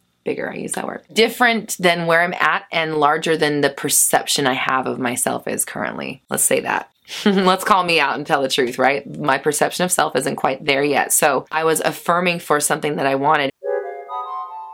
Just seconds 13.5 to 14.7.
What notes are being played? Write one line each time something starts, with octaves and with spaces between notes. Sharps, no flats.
G4 G#4 B4 C#5
F5
F#5 A5 B5 D#6
F#5 C6
A5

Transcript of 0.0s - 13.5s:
bigger, I use that word, different than where I'm at and larger than the perception I have of myself is currently. Let's say that. Let's call me out and tell the truth, right? My perception of self isn't quite there yet. So I was affirming for something that I wanted.